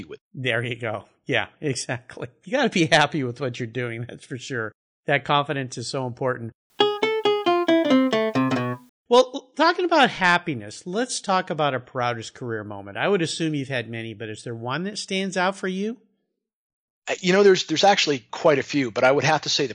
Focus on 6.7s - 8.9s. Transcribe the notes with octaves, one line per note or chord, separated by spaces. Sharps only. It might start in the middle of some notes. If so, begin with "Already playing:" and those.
G#4
A4
G#4
F4
E4
D4
C4
A3
C3
C3
B2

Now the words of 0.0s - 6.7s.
with. It. There you go. Yeah, exactly. You got to be happy with what you're doing. That's for sure. That confidence is so important.